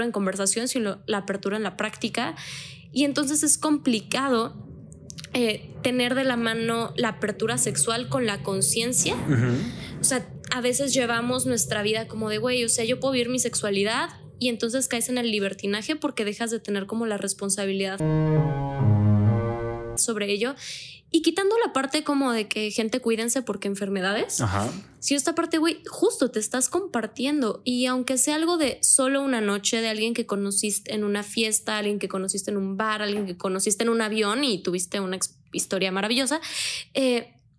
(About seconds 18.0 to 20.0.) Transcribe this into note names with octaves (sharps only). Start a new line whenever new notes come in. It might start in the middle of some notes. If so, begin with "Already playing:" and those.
Already playing: D#3
C#3
G#2
A#2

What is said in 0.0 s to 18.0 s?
en conversación, sino la apertura en la práctica. Y entonces es complicado eh, tener de la mano la apertura sexual con la conciencia. O sea, a veces llevamos nuestra vida como de, güey, o sea, yo puedo vivir mi sexualidad y entonces caes en el libertinaje porque dejas de tener como la responsabilidad